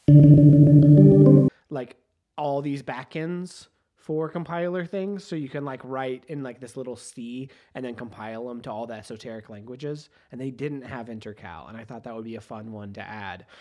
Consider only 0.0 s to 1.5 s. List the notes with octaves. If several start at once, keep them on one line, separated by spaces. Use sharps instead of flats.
D3
D3
D3
D3
D3
D3
G3
D3
C4